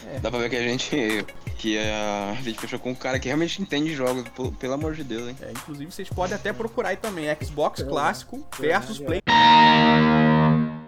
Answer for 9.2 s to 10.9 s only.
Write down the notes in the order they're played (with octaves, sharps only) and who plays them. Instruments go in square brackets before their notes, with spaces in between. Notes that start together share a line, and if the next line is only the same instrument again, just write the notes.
[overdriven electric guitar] D#2 A#5